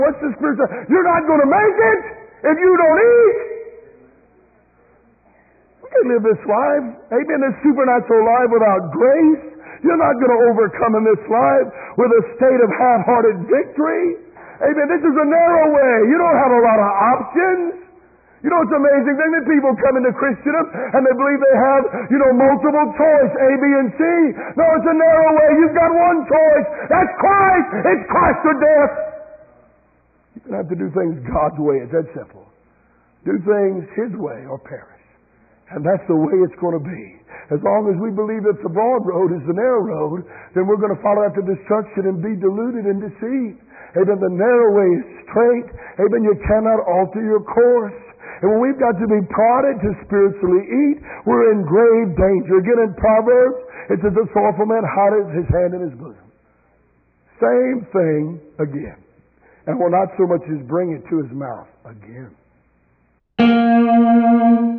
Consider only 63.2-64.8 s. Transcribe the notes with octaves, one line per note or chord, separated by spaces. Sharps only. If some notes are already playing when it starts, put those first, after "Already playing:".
A#3